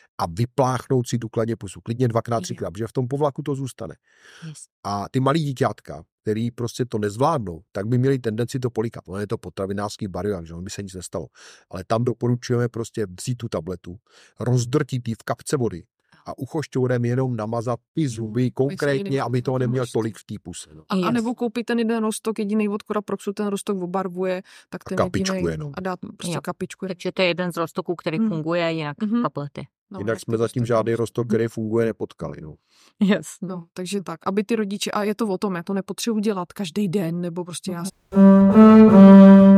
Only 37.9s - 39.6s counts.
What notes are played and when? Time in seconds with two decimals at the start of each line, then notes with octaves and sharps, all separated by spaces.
38.14 G3
38.53 A3
38.91 G3